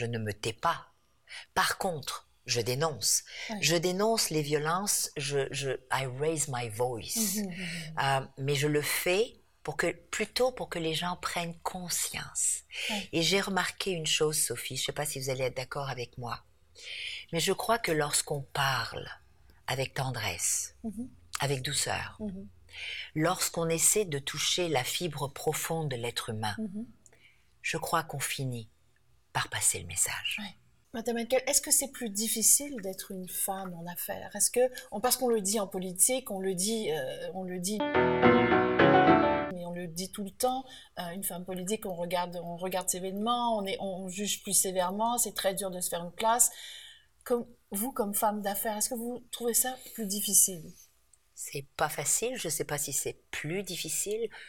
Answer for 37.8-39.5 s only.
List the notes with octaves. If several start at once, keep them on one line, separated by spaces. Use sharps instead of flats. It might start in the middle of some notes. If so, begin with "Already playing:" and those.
Already playing: D4
E2 B2
B1 A#2 B3
B1 B2
C#2 C#3 E3 C#4
F#4
D2 D3 E4
D4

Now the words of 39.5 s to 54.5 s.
mais on le dit tout le temps. Euh, une femme politique, on regarde, on regarde ses événements, on est, on juge plus sévèrement. C'est très dur de se faire une place. Comme vous, comme femme d'affaires, est-ce que vous trouvez ça plus difficile? C'est pas facile. Je ne sais pas si c'est plus difficile.